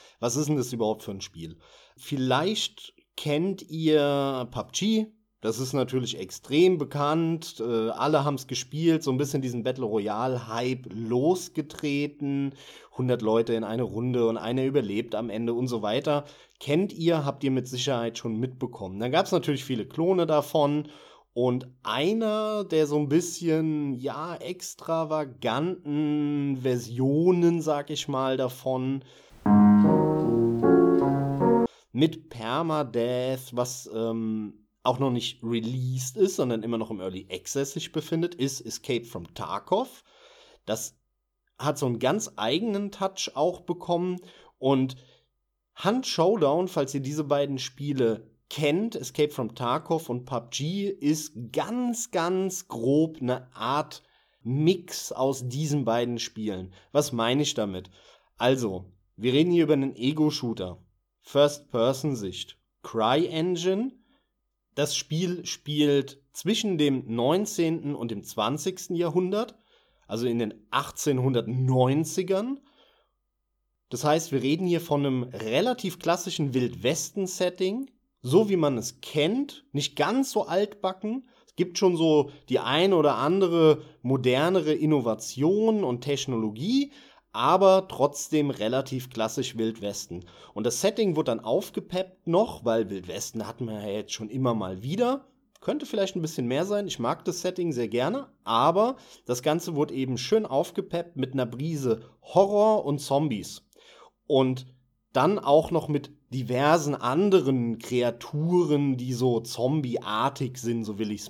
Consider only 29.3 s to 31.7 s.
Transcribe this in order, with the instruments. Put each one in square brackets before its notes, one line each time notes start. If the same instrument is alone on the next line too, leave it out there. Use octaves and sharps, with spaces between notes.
[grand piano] G#2
D#3 F#3
A#2
F3 A3 C#4 F#4
C#3
F#3 A#3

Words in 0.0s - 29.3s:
was ist denn das überhaupt für ein Spiel? Vielleicht kennt ihr PUBG. Das ist natürlich extrem bekannt. Äh, alle haben es gespielt, so ein bisschen diesen Battle Royale-Hype losgetreten. 100 Leute in eine Runde und einer überlebt am Ende und so weiter. Kennt ihr, habt ihr mit Sicherheit schon mitbekommen. Dann gab es natürlich viele Klone davon und einer der so ein bisschen, ja, extravaganten Versionen, sag ich mal, davon